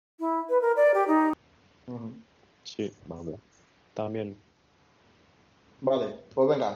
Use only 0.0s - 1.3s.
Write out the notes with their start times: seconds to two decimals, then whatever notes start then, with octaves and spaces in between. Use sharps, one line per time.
0.20 E4
0.49 B4
0.61 A#4
0.76 D5
0.94 G4
1.08 D#4